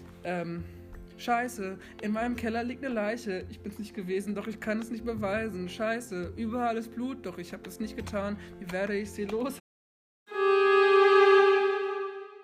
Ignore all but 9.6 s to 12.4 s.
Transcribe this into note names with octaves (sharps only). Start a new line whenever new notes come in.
G4 G#4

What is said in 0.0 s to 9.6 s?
ähm, Scheiße, in meinem Keller liegt eine Leiche. Ich bin's nicht gewesen, doch ich kann es nicht beweisen. Scheiße, überall ist Blut, doch ich habe es nicht getan. Wie werde ich sie los?